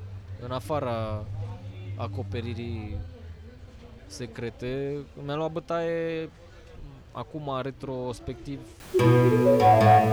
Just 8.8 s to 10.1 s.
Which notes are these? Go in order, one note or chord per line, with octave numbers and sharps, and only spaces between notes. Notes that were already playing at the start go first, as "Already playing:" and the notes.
F#4
B2 E4
F#4
A4
C#5
A2 F#5
E5
A2
F#5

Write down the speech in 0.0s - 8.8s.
în afara acoperirii secrete. Mi-a luat bătaie acum, retrospectiv,